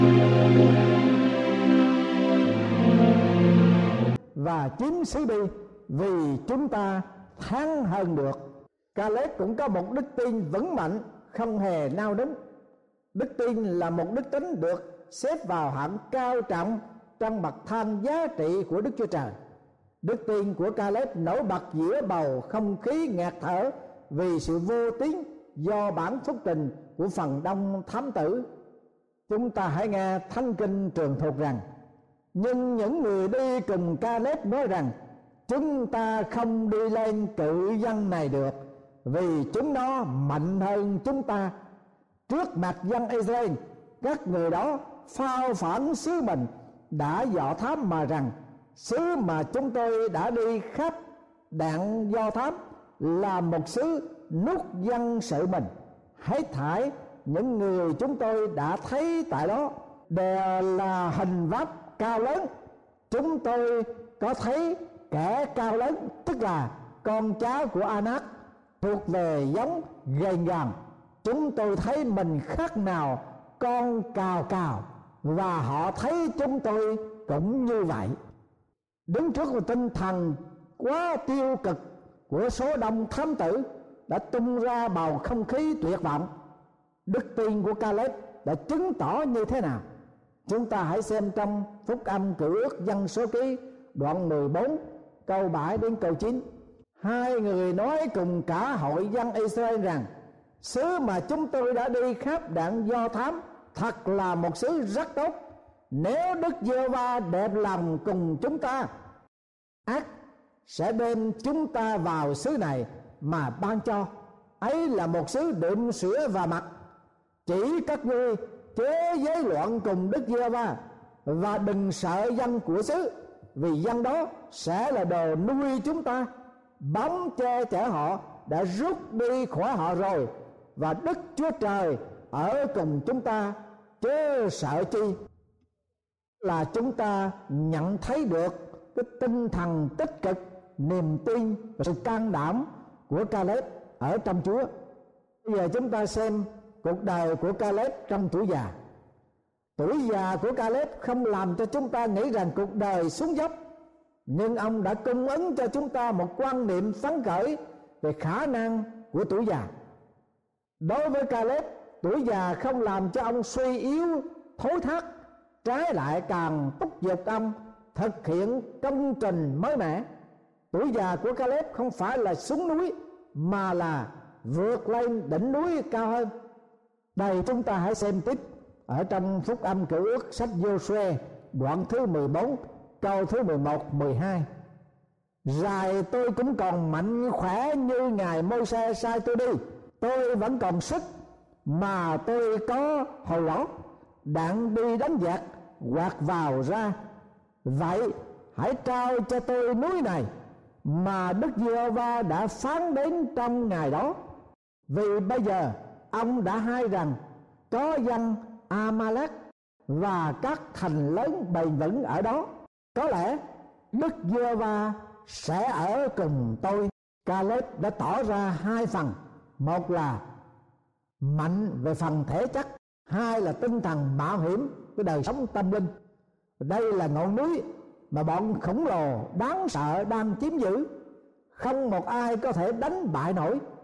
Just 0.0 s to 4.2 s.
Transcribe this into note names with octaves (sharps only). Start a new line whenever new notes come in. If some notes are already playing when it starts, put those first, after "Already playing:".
Already playing: B2 G#3 C4 F4
G3 C4 E4
A2 F3 A#3
B2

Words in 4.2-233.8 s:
và chiếm xứ đi, vì chúng ta thắng hơn được. Caleb cũng có một đức tin vững mạnh, không hề nao đến đức tin là một đức tính được xếp vào hạng cao trọng trong bậc thang giá trị của đức chúa trời. Đức tin của Caleb nổi bật giữa bầu không khí ngạt thở vì sự vô tín do bản phúc trình của phần đông thám tử. Chúng ta hãy nghe thánh kinh trường thuộc rằng, nhưng những người đi cùng Caleb nói rằng, chúng ta không đi lên cự dân này được, vì chúng nó mạnh hơn chúng ta. Trước mặt dân Israel, các người đó phao phản sứ mình đã dọ thám mà rằng xứ mà chúng tôi đã đi khắp đạn do thám là một xứ nút dân sự mình hãy thải những người chúng tôi đã thấy tại đó đều là hình vóc cao lớn. Chúng tôi có thấy kẻ cao lớn, tức là con cháu của Anak, thuộc về giống gầy gòn chúng tôi thấy mình khác nào con cào cào, và họ thấy chúng tôi cũng như vậy. Đứng trước một tinh thần quá tiêu cực của số đông thám tử đã tung ra bầu không khí tuyệt vọng. Đức tin của Caleb đã chứng tỏ như thế nào? Chúng ta hãy xem trong phúc âm cử ước dân số ký, đoạn 14 câu 7 đến câu 9 hai người nói cùng cả hội dân Israel rằng xứ mà chúng tôi đã đi khắp đạn do thám thật là một xứ rất tốt. Nếu đức giê va đẹp lòng cùng chúng ta, ác sẽ đem chúng ta vào xứ này mà ban cho. Ấy là một xứ đượm sữa và mặt. Chỉ các ngươi chế giới loạn cùng đức giê va và đừng sợ dân của xứ, vì dân đó sẽ là đồ nuôi chúng ta bóng che chở họ đã rút đi khỏi họ rồi và đức chúa trời ở cùng chúng ta chớ sợ chi. Là chúng ta nhận thấy được cái tinh thần tích cực, niềm tin và sự can đảm của Caleb ở trong Chúa. Bây giờ chúng ta xem cuộc đời của Caleb trong tuổi già. Tuổi già của Caleb không làm cho chúng ta nghĩ rằng cuộc đời xuống dốc, nhưng ông đã cung ứng cho chúng ta một quan niệm phấn khởi về khả năng của tuổi già. Đối với Caleb, tuổi già không làm cho ông suy yếu, thối thác, trái lại càng thúc giục ông thực hiện công trình mới mẻ tuổi già của Caleb không phải là xuống núi mà là vượt lên đỉnh núi cao hơn. Đây chúng ta hãy xem tiếp ở trong phúc âm cựu ước sách Joshua đoạn thứ 14 câu thứ 11 12 Dài tôi cũng còn mạnh khỏe như ngài môi xe sai tôi đi. Tôi vẫn còn sức mà tôi có hồi lót Đạn đi đánh giặc quạt vào ra. Vậy hãy trao cho tôi núi này mà đức giê va đã phán đến trong ngày đó. Vì bây giờ, ông đã hay rằng có dân amalek và các thành lớn bền vững ở đó. Có lẽ đức giê va sẽ ở cùng tôi. Caleb đã tỏ ra hai phần. Một là mạnh về phần thể chất, hai là tinh thần mạo hiểm cái đời sống tâm linh. Đây là ngọn núi mà bọn khổng lồ đáng sợ đang chiếm giữ, không một ai có thể đánh bại nổi.